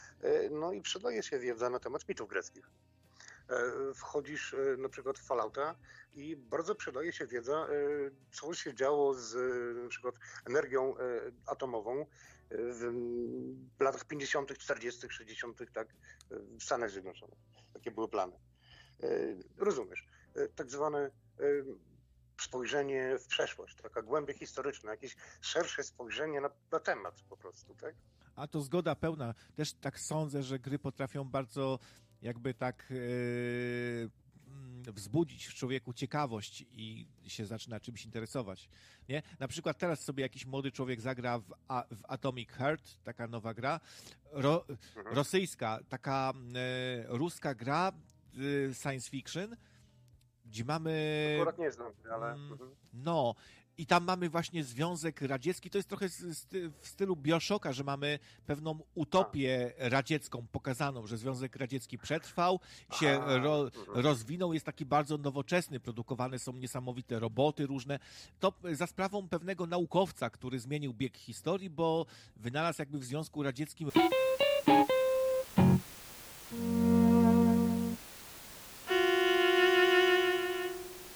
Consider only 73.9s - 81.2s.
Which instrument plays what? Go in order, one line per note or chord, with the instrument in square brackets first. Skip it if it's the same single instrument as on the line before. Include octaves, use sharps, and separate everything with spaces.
[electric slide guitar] E4 F4 F#5
C5
C#5 D5
D4 D#4 G#4 C#5 G#5
C5
F#2 A2 C#3 F#3
[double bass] F#2 A#3
[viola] F4 F#4